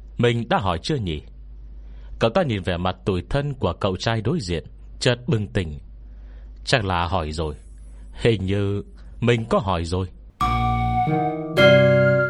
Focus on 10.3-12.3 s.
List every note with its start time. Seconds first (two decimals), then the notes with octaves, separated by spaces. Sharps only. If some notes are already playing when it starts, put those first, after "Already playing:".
10.41 A#1 F#5 D6
11.07 D#3 E3
11.57 G2 C3 F#4 D5 F6 C7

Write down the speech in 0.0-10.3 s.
Mình đã hỏi chưa nhỉ? Cậu ta nhìn vẻ mặt tủi thân của cậu trai đối diện, Chợt bừng tỉnh. Chắc là hỏi rồi. Hình như mình có hỏi rồi,